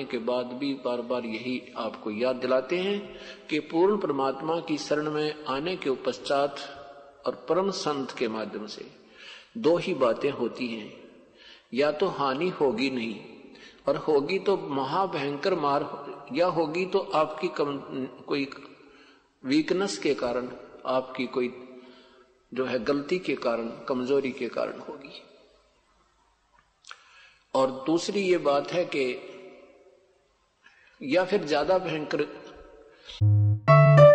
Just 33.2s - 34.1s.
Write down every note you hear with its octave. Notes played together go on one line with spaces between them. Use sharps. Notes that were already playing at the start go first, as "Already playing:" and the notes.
G#2
D3 E5 C#6
D3
D5